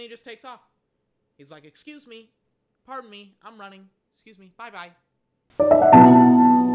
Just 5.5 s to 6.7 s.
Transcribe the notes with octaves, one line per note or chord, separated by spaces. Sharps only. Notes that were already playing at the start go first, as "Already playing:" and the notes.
D5
E5
F#5
B2 F#3 B3 E4 A5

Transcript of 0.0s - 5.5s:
he just takes off. He's like, "Excuse me, pardon me, I'm running. Excuse me, bye bye,